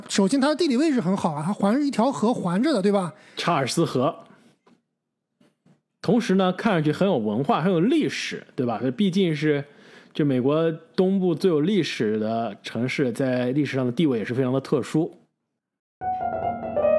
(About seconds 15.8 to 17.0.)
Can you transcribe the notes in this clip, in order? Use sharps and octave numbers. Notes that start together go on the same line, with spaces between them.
F#5
F5
E5
F5
E5
D5
D#5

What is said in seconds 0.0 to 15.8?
首先，它的地理位置很好啊，它环一条河环着的，对吧？查尔斯河。同时呢，看上去很有文化，很有历史，对吧？这毕竟是就美国东部最有历史的城市，在历史上的地位也是非常的特殊。